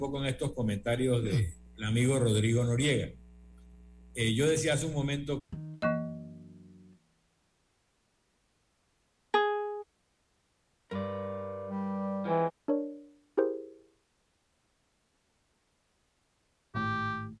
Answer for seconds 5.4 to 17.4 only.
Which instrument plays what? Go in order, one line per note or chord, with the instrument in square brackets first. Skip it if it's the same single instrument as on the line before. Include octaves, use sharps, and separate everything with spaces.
[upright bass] D#3
[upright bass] F#2 D4 [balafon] E3 A#3 D#5
[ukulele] G#4
[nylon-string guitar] G2 [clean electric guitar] A#4 B4 D5
[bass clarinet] G3
[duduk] E3 [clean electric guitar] F3 G#3 C4
[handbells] D4 A#4 C#5 D5
E4 G4 G#4 A#4 C5
[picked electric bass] G#1 A2 [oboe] G4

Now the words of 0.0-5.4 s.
poco en estos comentarios del amigo Rodrigo Noriega. Eh, yo decía hace un momento